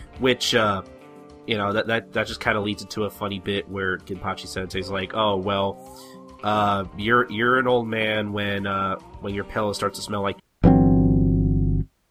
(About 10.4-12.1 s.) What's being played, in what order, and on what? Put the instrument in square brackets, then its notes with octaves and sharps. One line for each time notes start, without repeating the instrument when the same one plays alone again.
[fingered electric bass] G1 E3 F#3 C4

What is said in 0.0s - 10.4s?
Which, uh, you know, that, that, that just kind of leads into a funny bit where Ginpachi Sensei's like, oh, well, uh, you're, you're an old man when, uh, when your pillow starts to smell like